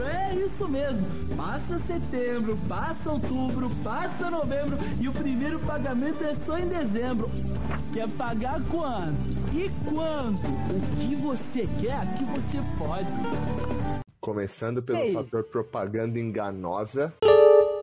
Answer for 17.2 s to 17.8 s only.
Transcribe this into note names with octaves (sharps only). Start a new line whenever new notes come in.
G#4 A4 D5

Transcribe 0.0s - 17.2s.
É isso mesmo. Passa setembro, passa outubro, passa novembro e o primeiro pagamento é só em dezembro. Quer pagar quando? E quanto? O que você quer, aqui você pode. Começando pelo Ei. fator propaganda enganosa.